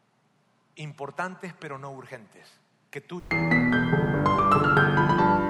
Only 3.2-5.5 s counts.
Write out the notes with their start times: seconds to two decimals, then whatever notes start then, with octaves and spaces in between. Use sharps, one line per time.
3.31 E2 C7
3.51 B2 B6
3.72 E1 G6
3.93 G1
4.14 G2
4.26 C6
4.35 G2 D6
4.52 G1 E6
4.64 F6
4.77 G1 G6
4.97 F3 B5
5.09 B5
5.18 G2 A5